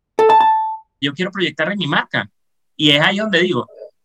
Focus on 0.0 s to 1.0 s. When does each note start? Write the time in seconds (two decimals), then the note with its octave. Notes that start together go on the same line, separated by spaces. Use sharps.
0.19 A4
0.30 A5
0.41 A5